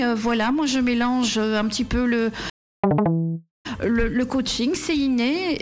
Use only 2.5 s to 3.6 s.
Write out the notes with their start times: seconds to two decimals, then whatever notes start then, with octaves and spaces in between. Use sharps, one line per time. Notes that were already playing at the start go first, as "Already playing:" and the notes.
2.84 G3
2.91 D3
2.98 G#3
3.06 E3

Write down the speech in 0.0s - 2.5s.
Euh, voilà, moi je mélange euh, un petit peu le,